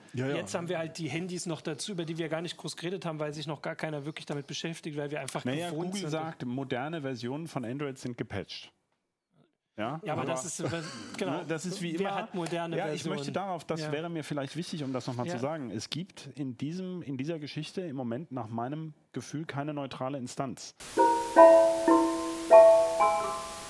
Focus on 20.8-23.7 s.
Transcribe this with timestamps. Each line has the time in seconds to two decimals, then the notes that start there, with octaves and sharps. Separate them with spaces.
20.97 E4 A#4 C5 A#5
21.36 E4 C#5 E5 F#5 A5 B5
21.88 E4 B4 C6
22.50 B4 E5 F#5 A5 C#6
23.00 G#5 C6 E6
23.20 D6 E6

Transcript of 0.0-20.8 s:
Ja, ja. Jetzt haben wir halt die Handys noch dazu, über die wir gar nicht groß geredet haben, weil sich noch gar keiner wirklich damit beschäftigt, weil wir einfach Naja, gewohnt Google sind. sagt, moderne Versionen von Android sind gepatcht. Ja, ja, aber, das ist genau. Ne, das ist wie Wer immer. hat moderne ja, ich Versionen? möchte darauf, das Ja. wäre mir vielleicht wichtig, um das nochmal Ja. zu sagen. Es gibt in, diesem, in dieser Geschichte im Moment nach meinem Gefühl keine neutrale Instanz.